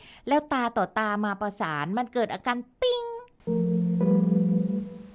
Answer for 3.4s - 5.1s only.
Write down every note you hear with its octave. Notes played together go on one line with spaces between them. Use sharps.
F3 A3 A#4
G3 A3 B4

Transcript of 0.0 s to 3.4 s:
แล้วตาต่อตามาประสานมันเกิดอาการปิ้ง